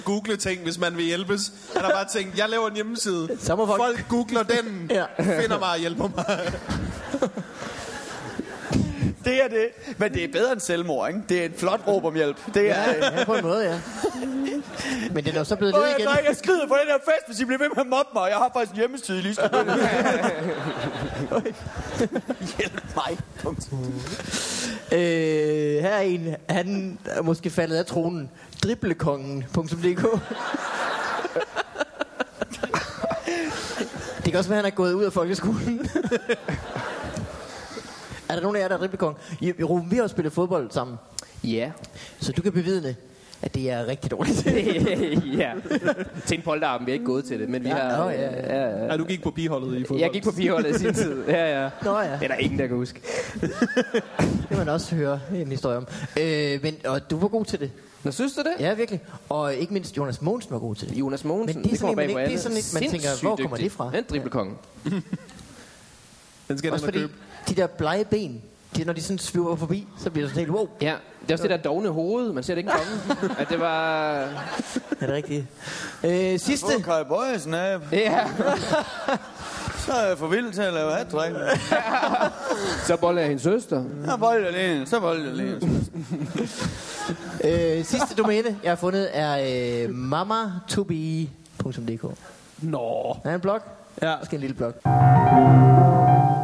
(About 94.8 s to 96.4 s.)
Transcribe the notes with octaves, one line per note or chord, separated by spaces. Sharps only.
C2 G5
C2
C2 A#5
G5
C3 F5
C2
C2
F3
C2
D3 G5